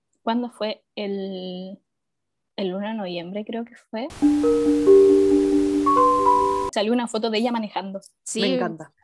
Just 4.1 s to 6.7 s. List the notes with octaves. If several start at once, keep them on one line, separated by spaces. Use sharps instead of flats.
D4
A#4
D4
G4
D4
D4
D4
D4
C#6
B4 C6
G4
B5
G4